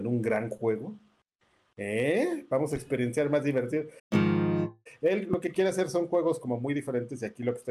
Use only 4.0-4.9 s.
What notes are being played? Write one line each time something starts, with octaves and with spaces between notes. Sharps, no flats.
G#2 D#3 F3